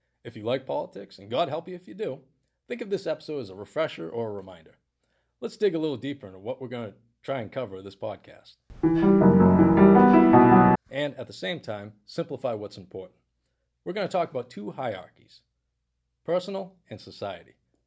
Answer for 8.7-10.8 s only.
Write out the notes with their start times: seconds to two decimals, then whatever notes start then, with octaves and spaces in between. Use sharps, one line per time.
8.83 E3
9.02 G3
9.21 F#1
9.40 F#2
9.59 E3
9.77 G3
9.95 B3
10.13 E4
10.33 B2
10.51 F#3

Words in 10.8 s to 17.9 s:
and at the same time, simplify what's important. We're going to talk about two hierarchies personal and society.